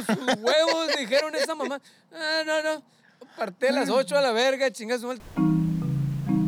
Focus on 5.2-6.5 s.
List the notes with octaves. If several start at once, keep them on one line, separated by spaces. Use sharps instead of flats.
E3 G3 C4 D#4
C#3
E3 G3 C4 D#4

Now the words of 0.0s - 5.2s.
sus huevos, dijeron esa mamá. Ah, no, no. Partí a las 8 a la verga, chingas el